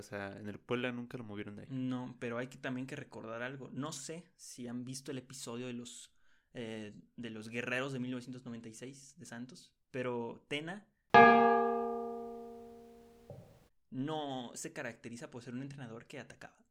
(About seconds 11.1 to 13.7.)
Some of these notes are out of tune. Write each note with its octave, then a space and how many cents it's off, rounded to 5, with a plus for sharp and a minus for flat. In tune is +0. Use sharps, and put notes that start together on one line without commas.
A#3 +0 G4 +35 G#5 +0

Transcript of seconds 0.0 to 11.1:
O sea, en el Puebla nunca lo movieron de ahí. No, pero hay que también que recordar algo. No sé si han visto el episodio de los, eh, de los guerreros de 1996 de Santos, pero Tena